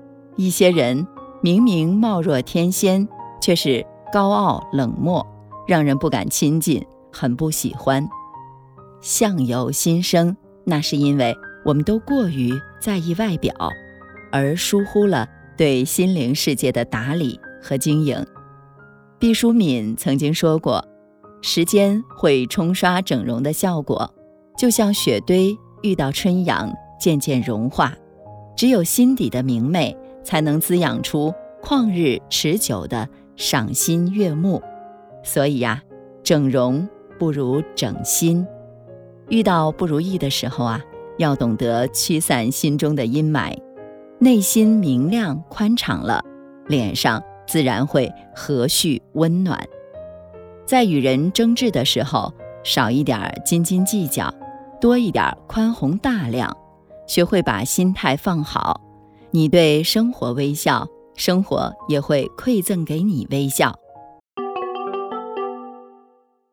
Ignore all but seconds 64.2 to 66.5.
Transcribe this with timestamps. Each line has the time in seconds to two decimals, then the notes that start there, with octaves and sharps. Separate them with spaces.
64.37 B3 G4
64.56 F#4
64.62 B3
64.75 G4
64.87 G3
64.93 G4
65.11 B3 A4
65.37 B3 G4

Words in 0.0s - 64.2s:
一些人明明貌若天仙，却是高傲冷漠。让人不敢亲近，很不喜欢。相由心生，那是因为我们都过于在意外表，而疏忽了对心灵世界的打理和经营。毕淑敏曾经说过：“时间会冲刷整容的效果，就像雪堆遇到春阳，渐渐融化。只有心底的明媚，才能滋养出旷日持久的赏心悦目。所以呀，整容不如整心。遇到不如意的时候啊，要懂得驱散心中的阴霾，内心明亮宽敞了，脸上。”自然会和煦温暖。在与人争执的时候，少一点斤斤计较，多一点宽宏大量，学会把心态放好。你对生活微笑，生活也会馈赠给你微笑。